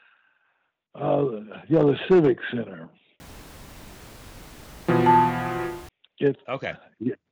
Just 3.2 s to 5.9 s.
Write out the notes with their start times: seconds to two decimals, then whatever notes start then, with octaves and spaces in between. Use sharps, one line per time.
4.88 B2 E3 F3
5.06 A5